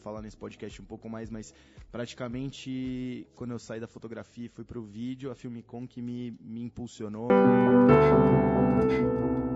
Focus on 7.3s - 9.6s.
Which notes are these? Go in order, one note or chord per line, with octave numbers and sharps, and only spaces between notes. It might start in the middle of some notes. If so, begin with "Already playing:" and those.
Already playing: G3 B3 B4
B2
G3 B3
D2 A4
C3 G3 B3
D2
C3 G3 B3
C2 A4
B2 B3
C2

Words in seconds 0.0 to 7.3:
falar nesse podcast um pouco mais, mas praticamente quando eu saí da fotografia e fui pro vídeo, a Filmicom que me, me impulsionou,